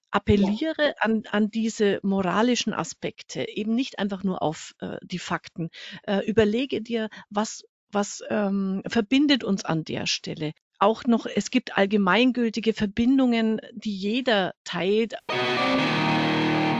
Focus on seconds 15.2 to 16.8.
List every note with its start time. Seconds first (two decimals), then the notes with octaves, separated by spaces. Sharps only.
15.30 F#4 D#5
15.57 C4 D5
15.78 A#2 D#3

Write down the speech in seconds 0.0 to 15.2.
Appelliere an, an diese moralischen Aspekte, eben nicht einfach nur auf äh, die Fakten. Äh, überlege dir, was, was ähm, verbindet uns an der Stelle auch noch, es gibt allgemeingültige Verbindungen, die jeder teilt.